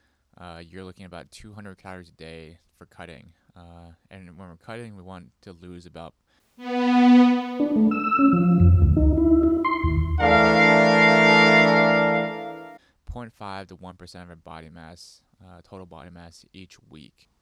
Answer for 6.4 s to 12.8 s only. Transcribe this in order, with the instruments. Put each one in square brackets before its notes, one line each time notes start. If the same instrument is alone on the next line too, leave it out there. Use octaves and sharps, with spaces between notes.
[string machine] B3
[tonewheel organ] D4
A3
E6
C#4
F3
F2
D2
D#4
E4
E4
C6
D#2
[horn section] E3 A3 D4 A#4 F5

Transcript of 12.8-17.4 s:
0.5 to 1% of our body mass, uh, total body mass each week.